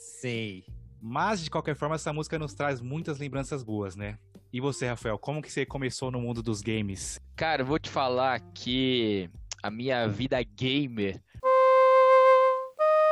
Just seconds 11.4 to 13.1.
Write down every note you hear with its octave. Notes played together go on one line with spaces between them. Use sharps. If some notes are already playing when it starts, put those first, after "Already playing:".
C5
D#5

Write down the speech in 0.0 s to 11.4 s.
Sei. Mas, de qualquer forma, essa música nos traz muitas lembranças boas, né? E você, Rafael, como que você começou no mundo dos games? Cara, eu vou te falar que a minha vida gamer